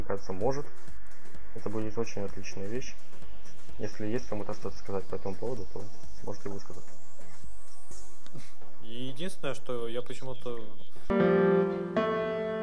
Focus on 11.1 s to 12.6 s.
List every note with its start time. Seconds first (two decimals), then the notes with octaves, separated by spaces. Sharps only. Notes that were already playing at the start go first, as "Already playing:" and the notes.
Already playing: G3 A#3
11.20 F3
11.97 A3